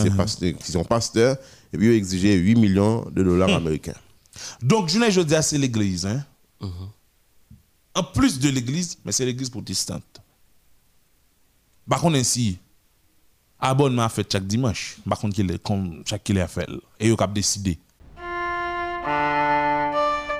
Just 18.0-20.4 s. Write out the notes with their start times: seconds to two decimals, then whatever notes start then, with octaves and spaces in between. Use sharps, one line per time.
18.21 F4
19.03 D3
19.94 D5